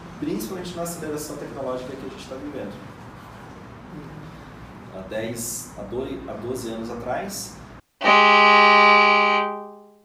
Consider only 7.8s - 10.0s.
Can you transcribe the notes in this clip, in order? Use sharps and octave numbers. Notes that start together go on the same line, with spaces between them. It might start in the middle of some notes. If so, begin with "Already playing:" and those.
G#3 G4